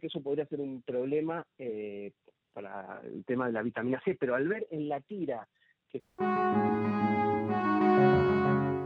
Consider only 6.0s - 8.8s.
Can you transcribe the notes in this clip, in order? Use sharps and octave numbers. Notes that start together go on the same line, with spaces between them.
G#3 F#4
G#3
A2 G#4
A2
G#3
A2
A2
A2
G#3 F#4
D#4
G#3 F#4
C#3
F#2
G#3
C#3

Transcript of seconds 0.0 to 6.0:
que eso podría ser un problema eh, para el tema de la vitamina C, pero al ver en la tira que